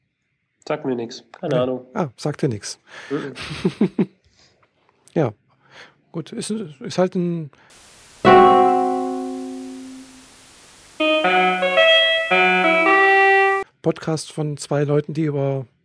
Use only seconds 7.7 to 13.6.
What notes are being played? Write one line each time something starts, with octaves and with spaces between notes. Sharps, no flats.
C4 F#4 E5
D#4
F#3
C#5
E5
F#3
E4
G4